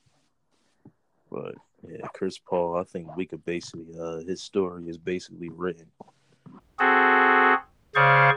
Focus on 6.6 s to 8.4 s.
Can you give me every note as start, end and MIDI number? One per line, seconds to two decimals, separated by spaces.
6.79 7.54 60
6.79 7.54 66
6.79 7.54 68
6.79 7.54 69
7.95 8.30 49
7.95 8.30 68
7.95 8.30 72
7.95 8.30 74
7.95 8.30 77
7.95 8.30 85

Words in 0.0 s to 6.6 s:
But yeah, Chris Paul. I think we could basically uh, his story is basically written.